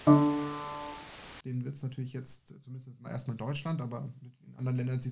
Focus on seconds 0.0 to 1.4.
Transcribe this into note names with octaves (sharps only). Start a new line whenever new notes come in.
D3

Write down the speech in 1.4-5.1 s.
Den wird es natürlich jetzt, zumindest mal erstmal in Deutschland, aber in anderen Ländern sieht